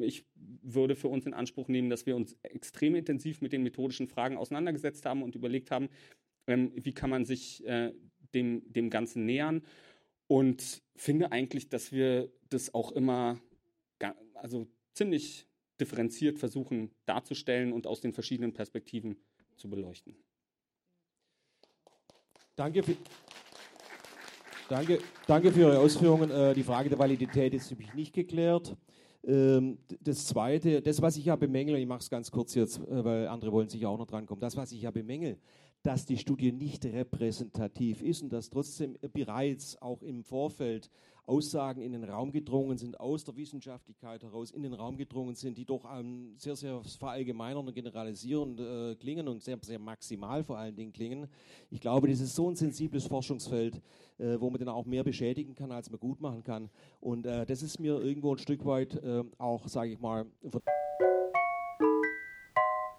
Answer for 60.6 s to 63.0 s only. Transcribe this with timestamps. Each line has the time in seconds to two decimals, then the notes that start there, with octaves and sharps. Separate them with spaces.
60.67 D5 F#5
61.00 F#4 C5 C#5 D#5 F#5
61.34 F5 C#6 C#7
61.80 D#4 A4 B5
62.03 G6 B6
62.56 D#5 F#5 C6 B6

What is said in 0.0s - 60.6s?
Ich würde für uns in Anspruch nehmen, dass wir uns extrem intensiv mit den methodischen Fragen auseinandergesetzt haben und überlegt haben, ähm, wie kann man sich äh, dem, dem Ganzen nähern. Und finde eigentlich, dass wir das auch immer also ziemlich differenziert versuchen darzustellen und aus den verschiedenen Perspektiven zu beleuchten. Danke für, danke, danke für Ihre Ausführungen. Äh, die Frage der Validität ist nämlich nicht geklärt. Ähm, das Zweite, das, was ich ja bemängel, ich mache es ganz kurz jetzt, äh, weil andere wollen sich auch noch drankommen, das, was ich ja bemängel, dass die Studie nicht repräsentativ ist und dass trotzdem bereits auch im Vorfeld Aussagen in den Raum gedrungen sind, aus der Wissenschaftlichkeit heraus in den Raum gedrungen sind, die doch ähm, sehr, sehr verallgemeinern und generalisierend äh, klingen und sehr, sehr maximal vor allen Dingen klingen. Ich glaube, das ist so ein sensibles Forschungsfeld, äh, wo man dann auch mehr beschädigen kann, als man gut machen kann. Und äh, das ist mir irgendwo ein Stück weit äh, auch, sage ich mal, von